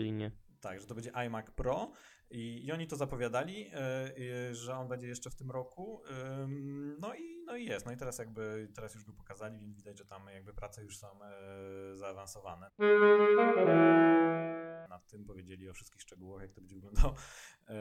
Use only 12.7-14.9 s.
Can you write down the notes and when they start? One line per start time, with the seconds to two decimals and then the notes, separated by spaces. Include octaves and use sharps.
12.81 G#3
13.00 G#3
13.19 G#3
13.38 A#3
13.56 F#3
13.65 E3